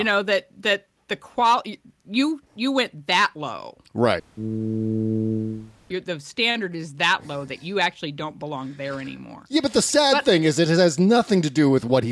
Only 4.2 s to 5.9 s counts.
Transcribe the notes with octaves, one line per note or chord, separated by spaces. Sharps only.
A2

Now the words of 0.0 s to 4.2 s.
you know that that the qual you you went that low, Right.